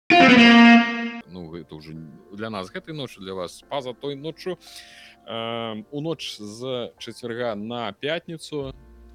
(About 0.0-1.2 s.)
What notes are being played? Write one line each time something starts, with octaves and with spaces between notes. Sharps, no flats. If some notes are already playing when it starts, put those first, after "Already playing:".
F4
C4
B3
A#3